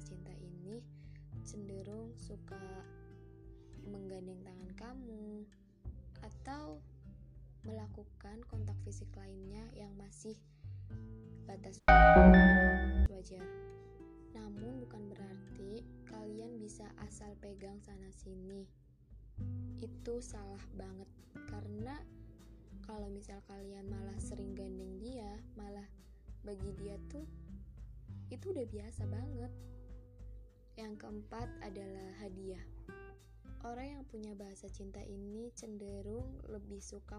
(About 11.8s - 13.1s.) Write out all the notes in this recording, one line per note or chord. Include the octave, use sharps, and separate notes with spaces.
A1 D#5 F#5 G5
C2 F#3
A6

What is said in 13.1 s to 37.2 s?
wajar. Namun bukan berarti kalian bisa asal pegang sana sini. Itu salah banget karena kalau misal kalian malah sering gandeng dia, malah bagi dia tuh itu udah biasa banget. Yang keempat adalah hadiah. Orang yang punya bahasa cinta ini cenderung lebih suka